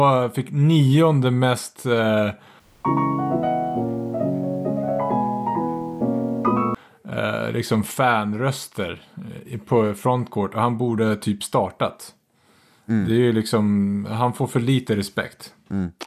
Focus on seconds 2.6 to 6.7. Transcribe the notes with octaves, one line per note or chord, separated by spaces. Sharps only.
C#3 E3 G#3 A#5 C#6
A#5 C#6
F#5
E3 B3 E5
D#5 F#5
A#2 A#3 C#4
E5
C#3 F#3 C#4 D#5
C#5
C#3 G#3 C#4 D#5
D#5
F#5
C#5 E5
G#5 B5
B2 G#3 B3 G#5 B5
A#5
E3 B3 G#5 B5
B2 A#3 C#4
A#2 G#3 B3 B5 D#6
C#6 E6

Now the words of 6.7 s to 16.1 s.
eh, liksom fanröster eh, på frontcourt. Och han borde typ startat. Det är ju liksom, han får för lite respekt. Mm.